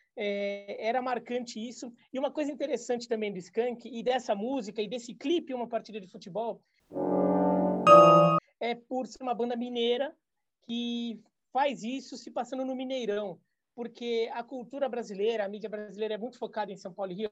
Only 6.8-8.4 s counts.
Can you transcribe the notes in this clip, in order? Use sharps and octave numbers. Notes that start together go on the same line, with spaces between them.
F#1 F#2 D4
E3 F3 D5 C#6 D#6 F7